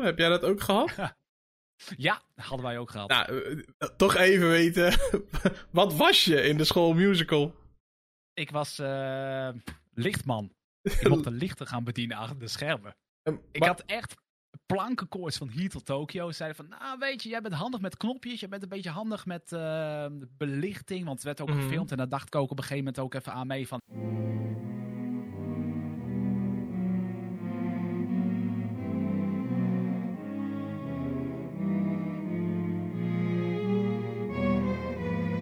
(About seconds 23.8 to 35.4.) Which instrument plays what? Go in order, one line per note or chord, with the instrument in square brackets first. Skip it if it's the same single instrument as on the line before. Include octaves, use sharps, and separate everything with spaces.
[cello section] A2 F3 G#3 C4
B2 G#3 B3
G2 D#3 G3 A#3
E2 B2 G3
A#2 F#3 A#3
A2 F3 A#3 B3
A2 F#3 A#3
G2 E3 A3 C4
B2 F#3 A#3
G#2 D#3 G#3 C#4
E2 C3 E3 G#3
G2 E3 G3 A#3 D#4
G#2 F3 A3
A#2 F3 G#3 G#4
A#2 G3 A#3
E2 B2 G3 A#3 C#5
C5
G#2 F3 A#3 B4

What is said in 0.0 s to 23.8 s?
Heb jij dat ook gehad? ja, hadden wij ook gehad. Nou, toch even weten, wat was je in de schoolmusical? Ik was lichtman. Ik mocht de lichten gaan bedienen achter de schermen. ik had echt plankenkoorts van hier tot Tokio. Zeiden van, nou weet je, jij bent handig met knopjes. Je bent een beetje handig met belichting. Want het werd ook mhm. gefilmd. En daar dacht ik ook op een gegeven moment ook even aan mee van...